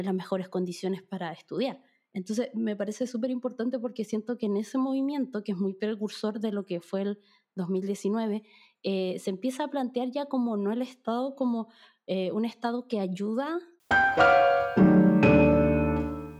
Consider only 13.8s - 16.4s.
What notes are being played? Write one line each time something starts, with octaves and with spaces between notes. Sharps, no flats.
G5 G6
B4 C#5 F5 F#5 D6 F6
D#3 F#3 G3 A3
D#2 D4 A4 D#7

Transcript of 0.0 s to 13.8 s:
las mejores condiciones para estudiar. Entonces me parece súper importante porque siento que en ese movimiento, que es muy precursor de lo que fue el 2019, eh, se empieza a plantear ya como no el Estado como eh, un Estado que ayuda